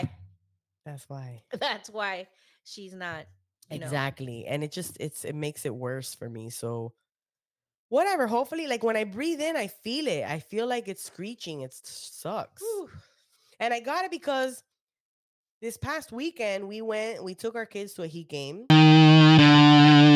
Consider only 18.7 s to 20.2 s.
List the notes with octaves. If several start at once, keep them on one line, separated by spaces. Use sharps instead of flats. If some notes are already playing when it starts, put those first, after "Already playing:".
Already playing: D#3
D3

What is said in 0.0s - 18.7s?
why. That's why. That's why she's not. You know. Exactly. And it just it's it makes it worse for me. So whatever. Hopefully, like when I breathe in, I feel it. I feel like it's screeching. It sucks. Whew. And I got it because this past weekend we went, we took our kids to a heat game.